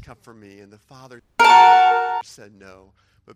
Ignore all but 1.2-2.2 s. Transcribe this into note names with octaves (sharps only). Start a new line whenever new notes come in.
F#4 A#4 A5